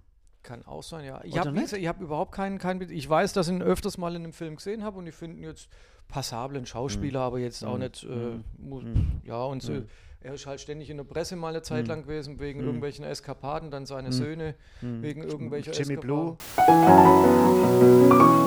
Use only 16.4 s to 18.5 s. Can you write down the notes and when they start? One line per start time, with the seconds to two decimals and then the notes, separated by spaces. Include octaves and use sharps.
16.58 F#5
16.68 E3 G#5
16.83 F#5
16.87 F#2 G#5
16.98 A5
17.05 F#2 B5
17.24 B3
17.44 F#3
17.63 B2
17.81 B2
18.01 C#4
18.11 D6
18.20 E3 C#6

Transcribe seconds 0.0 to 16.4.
Kann auch sein, ja. Ich habe hab überhaupt keinen, keinen Ich weiß, dass ich ihn öfters mal in einem Film gesehen habe und ich finde ihn jetzt passablen Schauspieler, Hm. aber jetzt auch nicht. Äh, mu- Ja, und so, er ist halt ständig in der Presse mal eine Hm. Zeit lang gewesen, wegen irgendwelchen Eskapaden, dann seine Söhne wegen irgendwelcher Hm. Jimmy Blue.